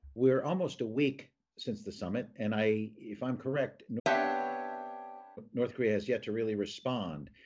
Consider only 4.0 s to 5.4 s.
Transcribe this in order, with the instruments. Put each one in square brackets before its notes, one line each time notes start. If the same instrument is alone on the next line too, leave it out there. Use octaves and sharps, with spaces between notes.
[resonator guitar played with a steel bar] B3 C4 D4 G4 C#5 E5